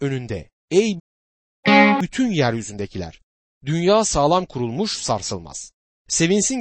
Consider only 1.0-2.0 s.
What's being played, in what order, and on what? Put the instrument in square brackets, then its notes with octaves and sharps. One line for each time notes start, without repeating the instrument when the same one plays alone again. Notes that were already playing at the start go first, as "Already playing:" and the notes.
[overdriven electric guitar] G#3 [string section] C#4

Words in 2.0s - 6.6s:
bütün yeryüzündekiler, dünya sağlam kurulmuş sarsılmaz. Sevinsin